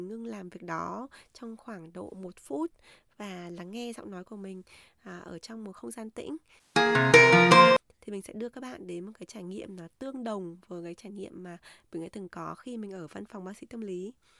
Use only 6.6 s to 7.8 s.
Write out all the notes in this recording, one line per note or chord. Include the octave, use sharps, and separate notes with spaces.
A#3 G#4
C3
C3 A#4
F3
A#3 C5